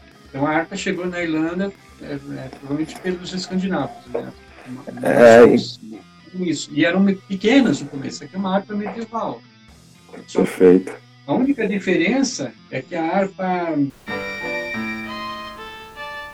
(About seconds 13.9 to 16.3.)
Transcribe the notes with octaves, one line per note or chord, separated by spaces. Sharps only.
G2 D3 B4 A#6 D7
F3 B3 D4
A2
D#5 C6
A4
D5 A5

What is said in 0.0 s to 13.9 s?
Então, a arca chegou na Irlanda, é, é, provavelmente pelos escandinavos, né? Uma, é, isso. E eram pequenas no começo, aqui é uma arca medieval. Perfeito. A única diferença é que a harpa